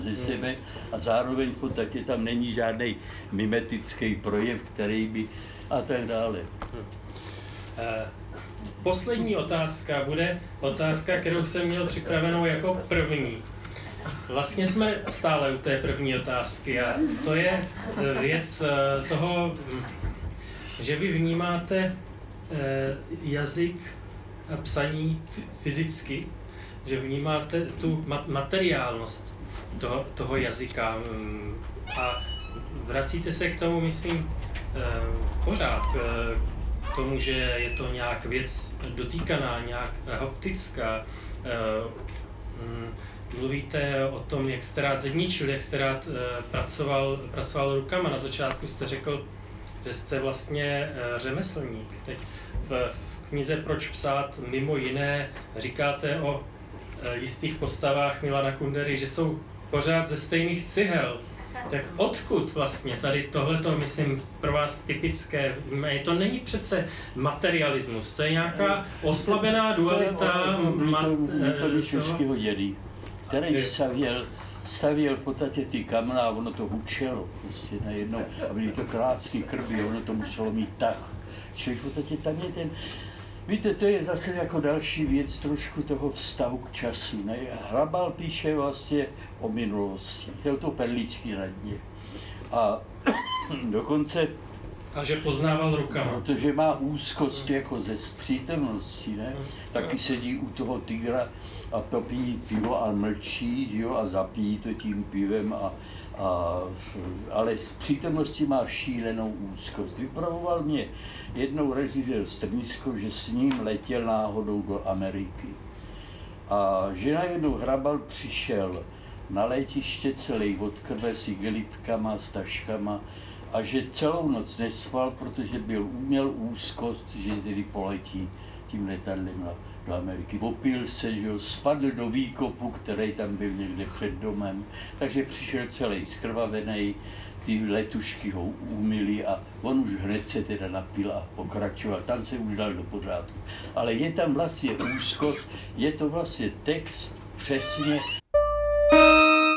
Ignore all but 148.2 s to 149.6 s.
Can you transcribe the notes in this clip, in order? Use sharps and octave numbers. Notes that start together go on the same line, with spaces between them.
A1 D5
D#4 D#6 E6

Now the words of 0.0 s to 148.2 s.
ze sebe a zároveň v podstatě tam není žádný mimetický projev, který by a tak dále. Eh, poslední otázka bude otázka, kterou jsem měl připravenou jako první. Vlastně jsme stále u té první otázky a to je eh, věc eh, toho, že vy vnímáte eh, jazyk a psaní fyzicky, že vnímáte tu materiálnost toho, toho jazyka. Mm, a vracíte se k tomu, myslím, pořád k tomu, že je to nějak věc dotýkaná, nějak hoptická. Mm, mluvíte o tom, jak jste rád zedničil, jak jste rád pracoval, pracoval rukama. Na začátku jste řekl, že jste vlastně řemeslník. Teď v, v knize Proč psát mimo jiné říkáte o e, jistých postavách Milana Kundery, že jsou pořád ze stejných cihel. Tak odkud vlastně tady tohleto, myslím, pro vás typické? To není přece materialismus, to je nějaká oslabená dualita. To je českého dědy, který stavěl, stavěl v podstatě ty kamna a ono to hučelo prostě najednou. A byly to krásné krby, ono to muselo mít tak. Čili v podstatě tam je ten, Víte, to je zase jako další věc trošku toho vztahu k času. Ne? Hrabal píše vlastně o minulosti, jsou to perličky na dně. A dokonce a že poznával rukama. Protože má úzkost jako ze přítomnosti, ne? Taky sedí u toho tygra a popíjí pivo a mlčí, že jo, a zapíjí to tím pivem a, a, ale z přítomnosti má šílenou úzkost. Vypravoval mě jednou režisér Strnisko, že s ním letěl náhodou do Ameriky. A že najednou Hrabal přišel na letiště celý od krve s igelitkama, s taškama a že celou noc nespal, protože byl uměl úzkost, že tedy poletí tím letadlem do Ameriky. Opil se, že jo, spadl do výkopu, který tam byl někde před domem, takže přišel celý skrvavený, ty letušky ho umili a on už hned se teda napil a pokračoval. Tam se už dal do pořádku. Ale je tam vlastně úzkost, je to vlastně text přesně